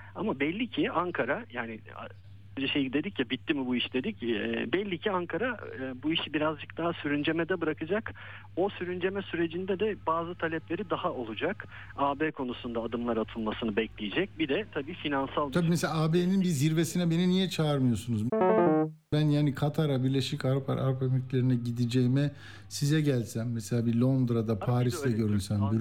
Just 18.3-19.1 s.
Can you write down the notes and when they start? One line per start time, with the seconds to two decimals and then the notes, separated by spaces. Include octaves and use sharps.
18.32 A3
18.41 F#3
18.49 A3
18.58 F3
18.66 D#3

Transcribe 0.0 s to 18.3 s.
Ama belli ki Ankara yani şey dedik ya bitti mi bu iş dedik. E, belli ki Ankara e, bu işi birazcık daha sürüncemede bırakacak. O sürünceme sürecinde de bazı talepleri daha olacak. AB konusunda adımlar atılmasını bekleyecek. Bir de tabii finansal Tabii mesela AB'nin bir zirvesine beni niye çağırmıyorsunuz?